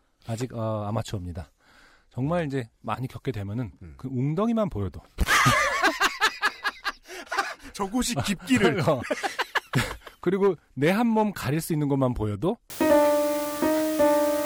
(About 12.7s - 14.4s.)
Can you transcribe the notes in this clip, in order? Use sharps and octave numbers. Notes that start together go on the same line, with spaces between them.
D#4
D4
D#4
D4